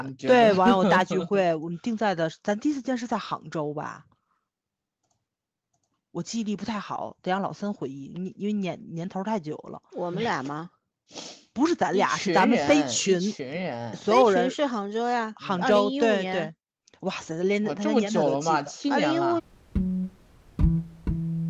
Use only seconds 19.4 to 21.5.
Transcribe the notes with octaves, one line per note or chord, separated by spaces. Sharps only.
F#3
D#3
E3
E3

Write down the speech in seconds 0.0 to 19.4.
对网友大聚 会，我们定在的，咱第一次见是在杭州吧？我记忆力不太好，得让老三回忆，你因为年年头太久了。我们俩吗？不是咱俩，是咱们飞群，群人。所有人是杭州呀，杭州，2015对年。对。哇塞，他连哇这么久了嘛，七年了。二零一五。